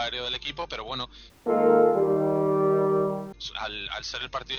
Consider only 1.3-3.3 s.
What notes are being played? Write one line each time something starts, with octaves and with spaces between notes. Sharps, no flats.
D#3 G#3 A#3 F4 A4 A#4
D#3 G3